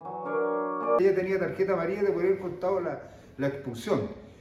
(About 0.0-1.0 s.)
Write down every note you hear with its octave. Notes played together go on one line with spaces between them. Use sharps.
E3 F#3
D4 A#4 C#5 D5
A#3 G#4 C5 D5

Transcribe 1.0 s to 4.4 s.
Ya tenía tarjeta amarilla de poder haber contado la, la expulsión.